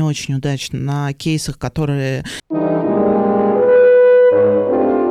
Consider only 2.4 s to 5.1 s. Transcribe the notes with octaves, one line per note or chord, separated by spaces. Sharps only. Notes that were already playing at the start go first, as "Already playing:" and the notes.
D3 E3 G3 D#4
F#2 A#2 G3 G#3 G#4
B4
G#2 C#5
A3 C4 D4 F4 G4 A4